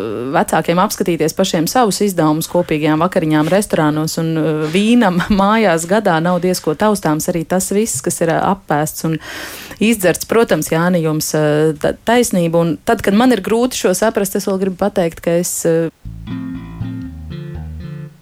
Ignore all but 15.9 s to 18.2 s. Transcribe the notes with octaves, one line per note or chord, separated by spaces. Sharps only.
A1
A2 F3 C4
A1
A2 F3 C4
D#2
D3 F3
D#2
D3 F3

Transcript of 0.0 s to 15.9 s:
vecākiem apskatīties pašiem savus izdevumus kopīgajām vakariņām restorānos un vīnam mājās gadā nav diezko taustāms arī tas viss, kas ir appēsts un izdzerts. Protams, Jāni, jums ta- taisnība. Un tad, kad man ir grūti šo saprast, es vēl gribu pateikt, ka es uh,